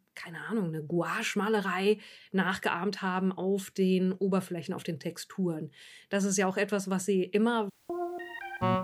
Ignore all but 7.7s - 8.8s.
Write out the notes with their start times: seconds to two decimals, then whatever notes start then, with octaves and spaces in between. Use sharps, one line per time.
7.89 F4
8.19 A#5
8.41 G5
8.62 A#2 F#3